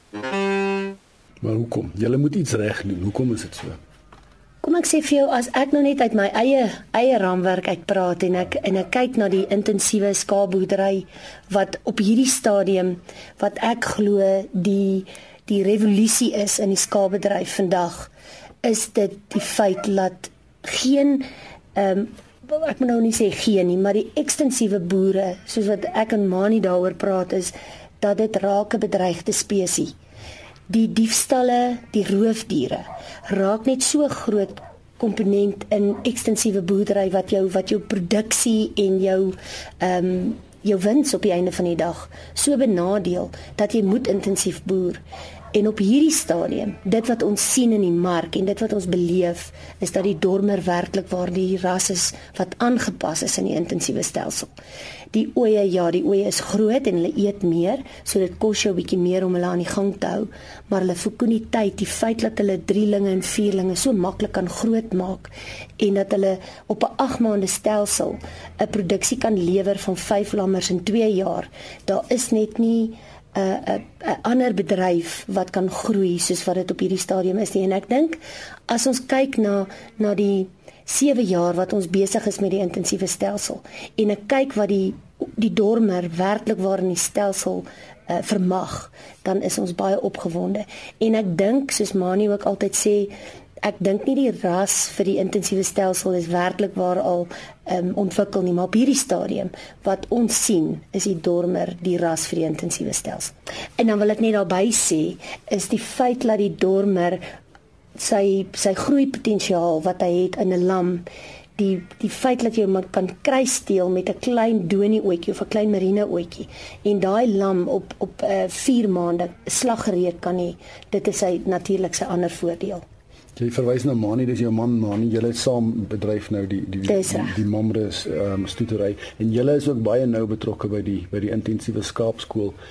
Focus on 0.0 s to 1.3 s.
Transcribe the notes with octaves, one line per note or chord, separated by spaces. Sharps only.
G#2
C3
G3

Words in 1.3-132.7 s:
Maar hoekom? Jy moet iets reg doen. Hoekom is dit so? Kom ek sê vir jou as ek nou net uit my eie eie raamwerk uitpraat en ek en ek kyk na die intensiewe skaapboerdery wat op hierdie stadium wat ek glo die die revolusie is in die skaapbedryf vandag is dit die feit dat geen ehm um, ek moet nou nie sê geen nie maar die ekstensiewe boere soos wat ek en Mani daaroor praat is dat dit raak 'n bedreigde spesies die diefstalle, die roofdiere raak net so groot komponent in ekstensiewe boerdery wat jou wat jou produksie en jou ehm um, jou wins op die einde van die dag so benadeel dat jy moet intensief boer. En op hierdie stadium, dit wat ons sien in die mark en dit wat ons beleef, is dat die dormer werklik waar die ras is wat aangepas is in die intensiewe stelsel. Die oeye, ja, die oeye is groot en hulle eet meer, so dit kos jou 'n bietjie meer om hulle aan die gang te hou, maar hulle fekuniteit, die feit dat hulle drielinge en vierlinge so maklik kan grootmaak en dat hulle op 'n 8 maande stelsel 'n produksie kan lewer van 5 lammers in 2 jaar, daar is net nie 'n 'n 'n ander bedryf wat kan groei soos wat dit op hierdie stadium is nie. En ek dink as ons kyk na na die 7 jaar wat ons besig is met die intensiewe stelsel en ek kyk wat die die dormer werklik waar in die stelsel uh, vermag, dan is ons baie opgewonde. En ek dink soos Mani ook altyd sê, ek dink nie die ras vir die intensiewe stelsel is werklik waar al um, ontwikkel nie, maar op hierdie stadium wat ons sien is die dormer die ras vir die intensiewe stelsel. En dan wil ek net daarby sê is die feit dat die dormer sy sy groei potensiaal wat hy het in 'n lam die die feit dat jy hom kan kry steel met 'n klein donie oetjie of 'n klein marine oetjie en daai lam op op 'n uh, 4 maande slaggereed kan hê dit is sy natuurlik sy ander voordeel Jy verwys na Mani, dis jou man Mani. Julle het saam bedryf nou die die die, die, die Mamres ehm um, stoetery en julle is ook baie nou betrokke by die by die intensiewe skaapskool